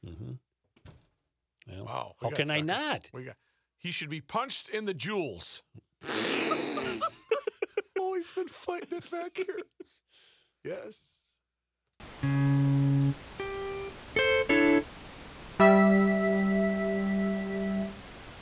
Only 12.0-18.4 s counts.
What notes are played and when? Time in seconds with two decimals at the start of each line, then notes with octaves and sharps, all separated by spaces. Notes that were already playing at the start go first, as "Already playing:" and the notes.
12.23 C#3
13.40 G4
14.16 A4 C5
14.49 D4 E4 A4 C#5
15.60 G3 E5 B6